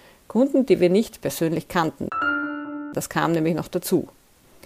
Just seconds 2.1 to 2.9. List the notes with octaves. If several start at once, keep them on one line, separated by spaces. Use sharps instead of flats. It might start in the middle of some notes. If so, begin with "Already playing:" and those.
E6
D4 F6
D4
D4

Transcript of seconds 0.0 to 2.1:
Kunden, die wir nicht persönlich kannten.